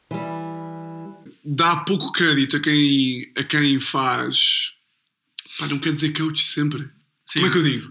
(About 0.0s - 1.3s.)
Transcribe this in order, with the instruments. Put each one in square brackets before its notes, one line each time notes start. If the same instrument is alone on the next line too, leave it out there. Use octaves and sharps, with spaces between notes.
[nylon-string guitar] E3 G3